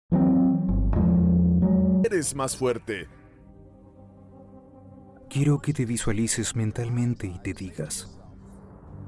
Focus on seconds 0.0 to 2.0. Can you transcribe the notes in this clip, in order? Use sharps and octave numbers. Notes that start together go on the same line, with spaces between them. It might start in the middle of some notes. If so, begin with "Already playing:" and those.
E3 F#3 B3 C4
G1
E2 F3 G#3
F#3 G#3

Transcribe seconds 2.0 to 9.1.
eres más fuerte. Quiero que te visualices mentalmente y te digas,